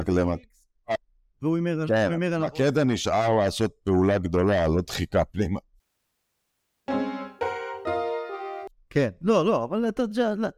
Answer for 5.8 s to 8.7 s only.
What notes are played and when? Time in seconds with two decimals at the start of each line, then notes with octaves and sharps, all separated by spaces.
6.88 G3 G#3 C4 C#4
7.41 G4 A#4 C5 F#5
7.85 F4 A#4 D#5
8.29 G4